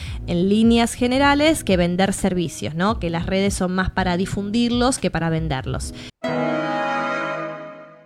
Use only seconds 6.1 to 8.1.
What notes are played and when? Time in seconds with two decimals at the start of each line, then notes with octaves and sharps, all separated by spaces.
6.24 D#3 E3 G#3 B3 C#4 E4 D#5 E5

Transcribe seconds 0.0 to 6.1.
en líneas generales, que vender servicios, ¿no? Que las redes son más para difundirlos que para venderlos.